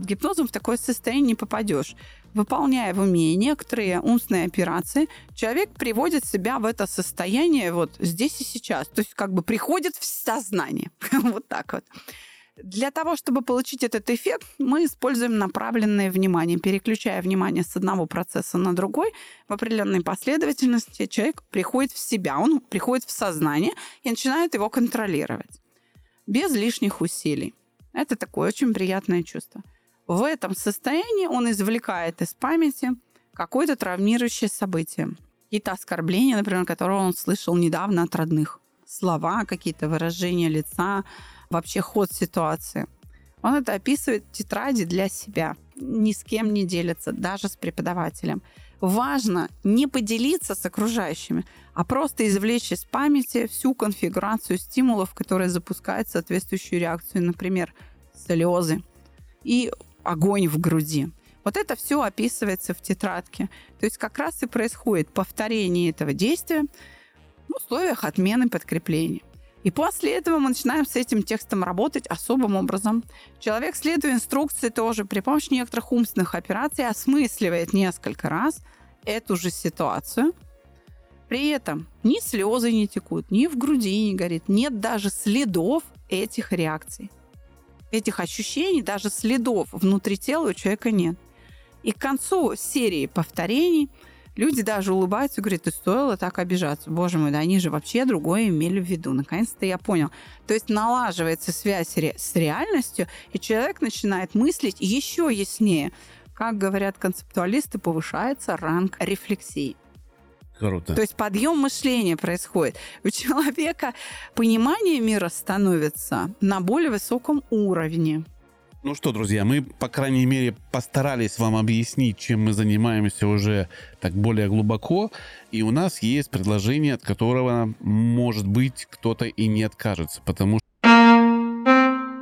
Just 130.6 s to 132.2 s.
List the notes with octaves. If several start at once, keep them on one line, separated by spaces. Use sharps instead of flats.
A#3
C4